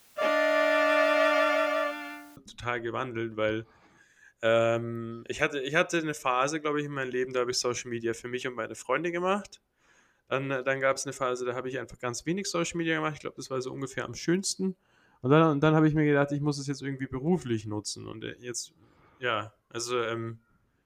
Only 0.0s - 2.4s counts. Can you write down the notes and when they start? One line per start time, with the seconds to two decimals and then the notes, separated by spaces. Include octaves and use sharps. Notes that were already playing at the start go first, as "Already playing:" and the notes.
0.18 D4 D5 D#5 F5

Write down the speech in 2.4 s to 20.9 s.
total gewandelt, weil ähm, ich, hatte, ich hatte eine Phase, glaube ich, in meinem Leben, da habe ich Social Media für mich und meine Freunde gemacht. Dann, dann gab es eine Phase, da habe ich einfach ganz wenig Social Media gemacht. Ich glaube, das war so ungefähr am schönsten. Und dann, dann habe ich mir gedacht, ich muss es jetzt irgendwie beruflich nutzen. Und äh, jetzt, ja, also ähm,